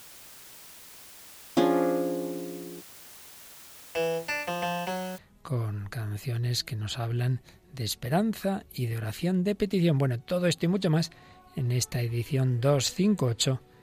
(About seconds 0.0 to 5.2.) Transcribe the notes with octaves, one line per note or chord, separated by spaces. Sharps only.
F3 C#4 D4 G#4
E3
D4
F3
F3
F#3